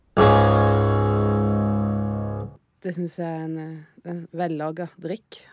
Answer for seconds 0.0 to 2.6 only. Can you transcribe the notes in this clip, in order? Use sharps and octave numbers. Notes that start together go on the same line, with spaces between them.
C#2 G#2 C#3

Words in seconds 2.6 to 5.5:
Det syns jeg er en, en vellaga drikk.